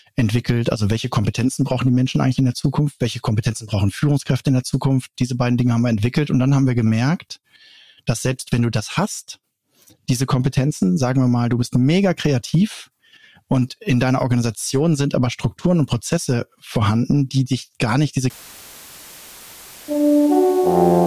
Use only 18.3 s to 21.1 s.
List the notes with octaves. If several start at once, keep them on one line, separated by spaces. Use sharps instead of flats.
D4
F#4
F2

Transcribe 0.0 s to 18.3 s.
entwickelt. Also welche Kompetenzen brauchen die Menschen eigentlich in der Zukunft? Welche Kompetenzen brauchen Führungskräfte in der Zukunft? Diese beiden Dinge haben wir entwickelt. Und dann haben wir gemerkt, dass selbst wenn du das hast, diese Kompetenzen, sagen wir mal, du bist mega kreativ und in deiner Organisation sind aber Strukturen und Prozesse vorhanden, die dich gar nicht diese